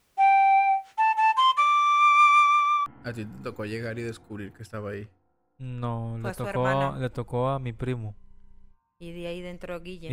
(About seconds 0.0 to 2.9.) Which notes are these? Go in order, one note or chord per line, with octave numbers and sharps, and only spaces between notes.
G5
A5
A5
C6
D6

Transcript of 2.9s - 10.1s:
a ti te tocó llegar y descubrir que estaba ahí. no le tocó a, le tocó a mi primo y de ahí dentro Guille.